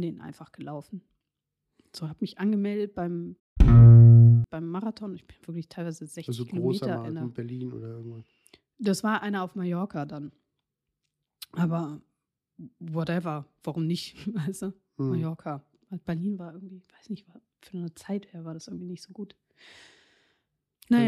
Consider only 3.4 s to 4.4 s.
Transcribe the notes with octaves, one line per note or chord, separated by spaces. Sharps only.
C3
A#2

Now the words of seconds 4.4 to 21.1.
beim Marathon. Ich bin wirklich teilweise 60 also Kilometer großer Marathon in Berlin oder irgendwas. Das war einer auf Mallorca dann. Aber whatever, warum nicht, weißt du? Hm. Mallorca. Berlin war irgendwie, weiß nicht, für eine Zeit her war das irgendwie nicht so gut. Naja.